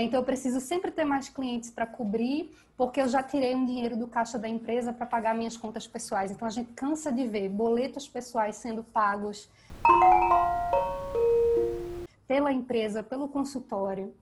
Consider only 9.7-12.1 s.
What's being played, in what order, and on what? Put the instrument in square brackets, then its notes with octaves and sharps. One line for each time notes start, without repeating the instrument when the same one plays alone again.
[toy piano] A#5
[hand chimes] F4 [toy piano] C6
[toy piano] F#5
G#5
A#5
[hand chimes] F5 [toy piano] C6
[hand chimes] C#5 [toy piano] A#5
[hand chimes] A#4
F4